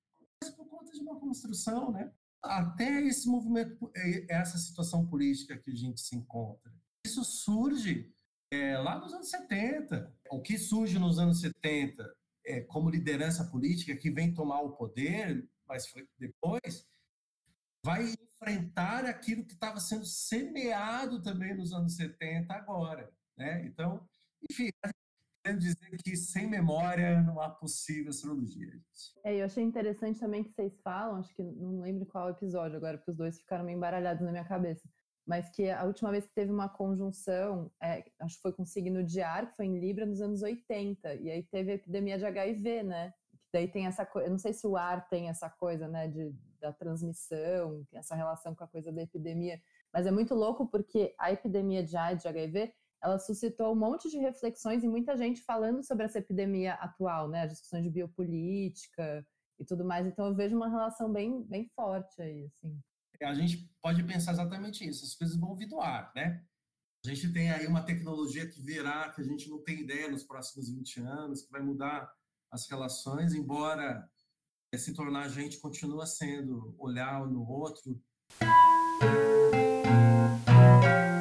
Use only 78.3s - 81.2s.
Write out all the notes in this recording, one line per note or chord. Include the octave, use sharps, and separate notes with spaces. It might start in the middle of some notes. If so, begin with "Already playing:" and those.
E4
C#3 A3
C4
A#2 C4
B2 E3 F#3
F3 G4 C#5